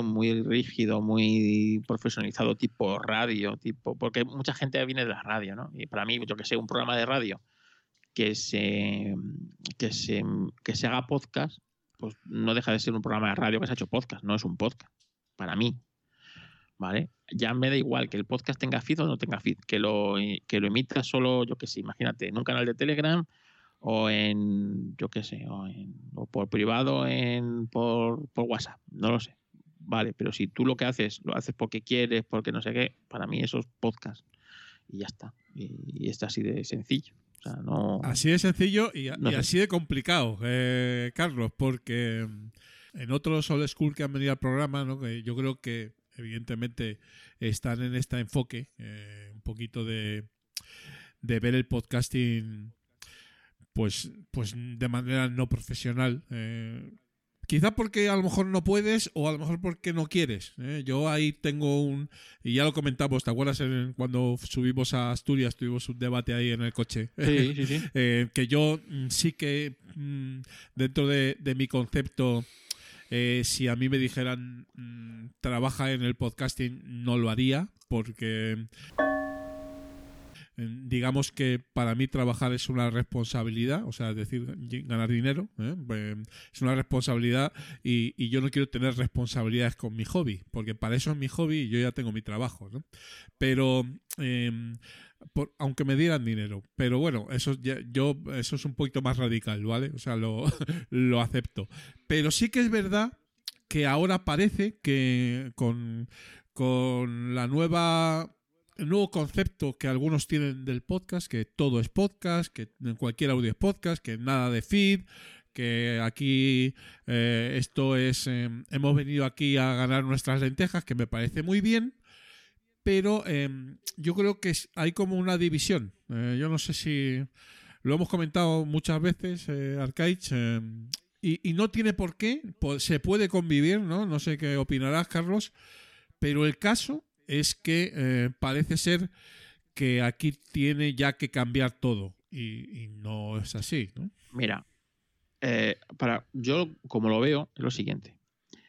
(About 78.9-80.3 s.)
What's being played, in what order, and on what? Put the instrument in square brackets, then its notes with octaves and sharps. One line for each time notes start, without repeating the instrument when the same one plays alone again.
[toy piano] C#4 D#5 C#6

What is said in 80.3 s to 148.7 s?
eh, digamos que para mí trabajar es una responsabilidad, o sea, es decir, ganar dinero, ¿eh? Es una responsabilidad y, yo no quiero tener responsabilidades con mi hobby, porque para eso es mi hobby y yo ya tengo mi trabajo, ¿no? Pero eh, por- aunque me dieran dinero. Pero bueno, eso ya- yo eso es un poquito más radical, ¿vale? O sea, lo, lo acepto. Pero sí que es verdad que ahora parece que con, con la nueva el nuevo concepto que algunos tienen del podcast, que todo es podcast, que cualquier audio es podcast, que nada de feed, que aquí eh, esto es, eh, hemos venido aquí a ganar nuestras lentejas, que me parece muy bien, pero eh, yo creo que hay como una división. Eh, yo no sé si lo hemos comentado muchas veces, eh, Arcaich, eh, y, no tiene por qué, se puede convivir, ¿no? No sé qué opinarás, Carlos, pero el caso es que eh, parece ser que aquí tiene ya que cambiar todo y, y no es así, ¿no? Mira, eh, para, yo como lo veo es lo siguiente.